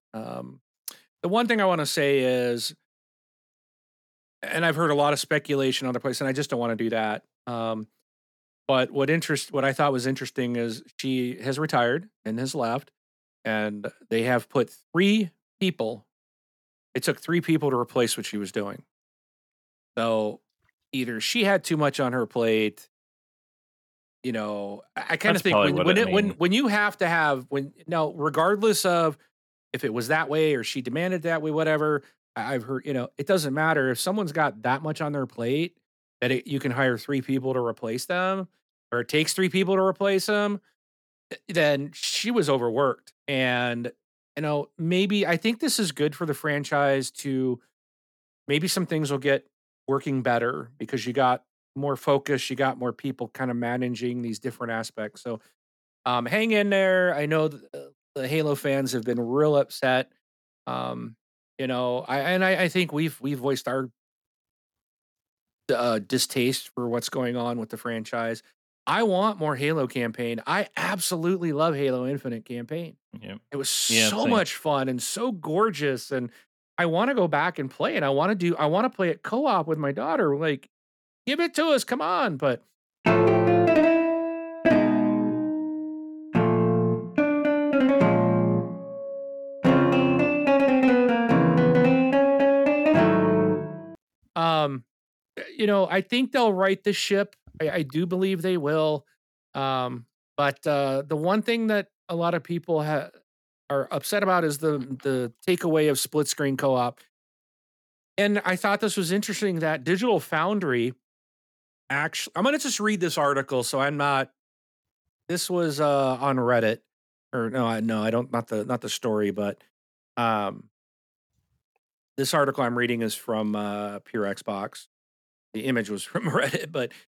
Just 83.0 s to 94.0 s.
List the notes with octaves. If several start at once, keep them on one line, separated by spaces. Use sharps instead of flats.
A2 F3 A3 A4
G4
F4
E4
D#4
E4
E4
B2 G#3 D#4
A#2 F3 A3
D4
D4
C#4
C4
C#4
A#2 F3 G#3
F2 C#3 F3 C4
C4
D4
C#4
C#4
C4
C4
B3
A#3
F2 C#3 E3 A#3
B3
B3
C4
C#4
C#4
D4
D#4
G#2 D#3 F#3 A3 E4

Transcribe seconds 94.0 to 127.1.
um, you know, I think they'll right the ship. I, I do believe they will. Um, but uh, the one thing that a lot of people ha- are upset about is the the takeaway of split screen co-op. And I thought this was interesting that Digital Foundry actually I'm going to just read this article so I'm not this was uh on Reddit or no I no I don't not the not the story but um this article I'm reading is from uh Pure Xbox. The image was from Reddit but